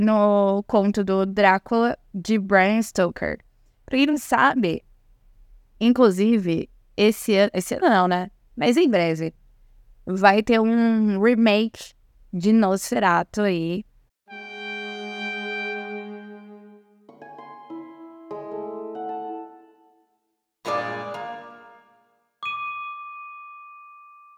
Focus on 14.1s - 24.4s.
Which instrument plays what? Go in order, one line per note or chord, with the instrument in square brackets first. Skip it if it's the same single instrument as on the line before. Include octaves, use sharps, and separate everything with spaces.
[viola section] G#3 [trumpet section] F#4 G5
[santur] C#6
G#5
C6
E4
G#3
A3
F#5
A5
[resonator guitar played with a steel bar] G2 A#2 G#3 G4 D5
A#3
[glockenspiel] D6 D#7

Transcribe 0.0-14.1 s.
no conto do Drácula de Bram Stoker. Pra quem não sabe, inclusive, esse ano, esse ano não, né? Mas em breve, vai ter um remake de Nosferatu aí